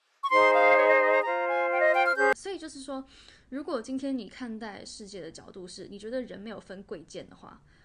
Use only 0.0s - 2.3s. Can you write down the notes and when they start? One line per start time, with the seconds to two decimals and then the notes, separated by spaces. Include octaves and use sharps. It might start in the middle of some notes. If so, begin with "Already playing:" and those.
0.24 C#6
0.30 D#4 G#4 C5 C6
0.54 F5
0.77 C#5
0.89 D#5
1.01 D#5
1.12 A#5
1.24 F4 C5 A#5
1.46 G#5
1.71 G5
1.81 D#5
1.94 G5
2.05 F6
2.16 C#4 G#4 C5 G6